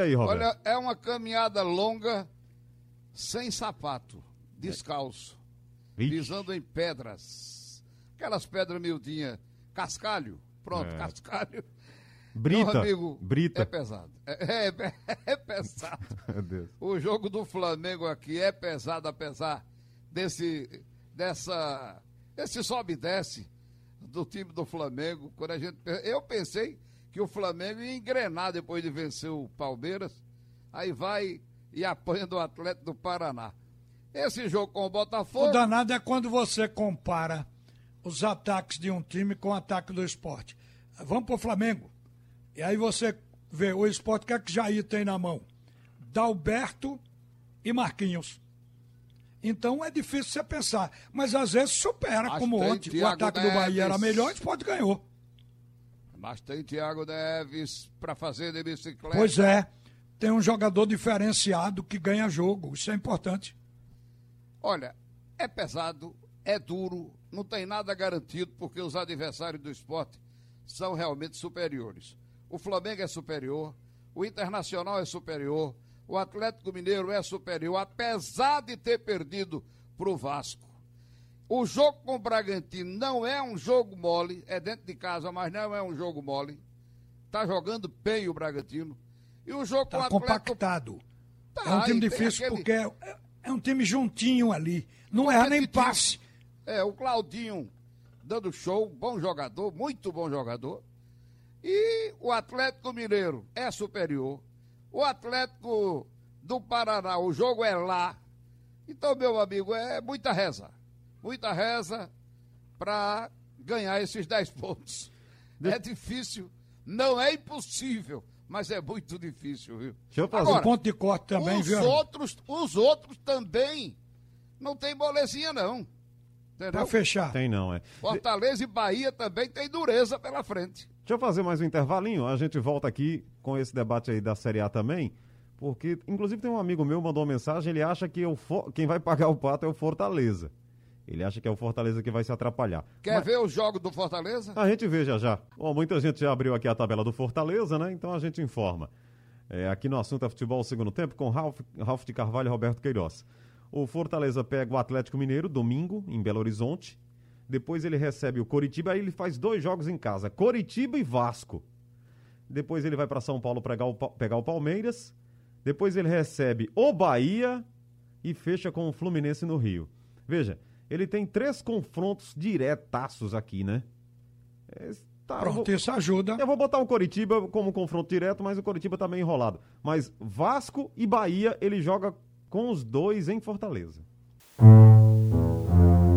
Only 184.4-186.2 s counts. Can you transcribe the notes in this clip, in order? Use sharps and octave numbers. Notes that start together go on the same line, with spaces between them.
A2
E2
F2